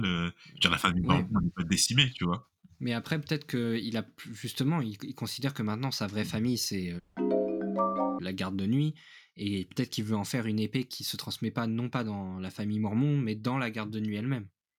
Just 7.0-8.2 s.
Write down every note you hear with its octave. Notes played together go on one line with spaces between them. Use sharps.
G3 C4 D4 F4 G#4
D#4 G#4 C5 D#5 E5
E4
G3
C#5 E5 A#5 D6
C#4 C5 D#5 F#5 G5 A#5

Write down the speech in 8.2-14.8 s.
la garde de nuit, et peut-être qu'il veut en faire une épée qui se transmet pas non pas dans la famille Mormon, mais dans la garde de nuit elle-même.